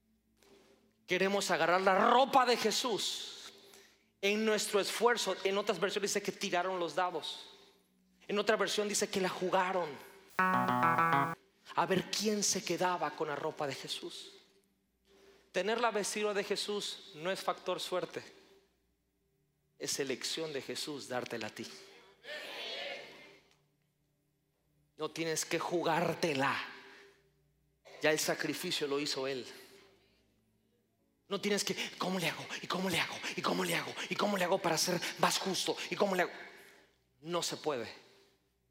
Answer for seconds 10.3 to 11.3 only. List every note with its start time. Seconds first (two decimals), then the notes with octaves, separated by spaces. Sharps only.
10.39 F#3
10.54 B2
10.68 B2
10.83 E3
10.98 E3
11.13 C#3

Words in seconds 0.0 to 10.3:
Queremos agarrar la ropa de Jesús en nuestro esfuerzo. En otras versiones dice que tiraron los dados. En otra versión dice que la jugaron